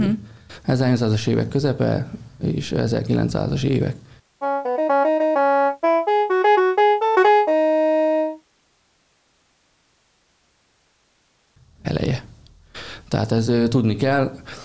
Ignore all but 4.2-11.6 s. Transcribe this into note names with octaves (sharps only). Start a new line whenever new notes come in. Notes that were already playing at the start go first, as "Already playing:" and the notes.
C#4
B3
D#4
C#4
D#4
D#4
C#4
E4
G#4
F#4
G#4
F#4
G#4
A4
F#4
G#4
D#4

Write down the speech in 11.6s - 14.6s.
eleje. Tehát ez tudni kell,